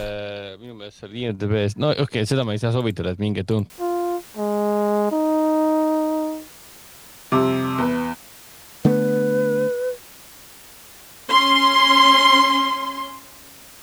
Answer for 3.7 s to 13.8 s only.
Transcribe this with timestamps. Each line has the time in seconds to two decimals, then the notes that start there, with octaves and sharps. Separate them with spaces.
3.80 F4
4.37 G#3
5.12 D#4
7.32 F2 C3 G3 D6
7.78 E2 B4
8.85 D3 A3 B3 B4
11.31 C#4 C6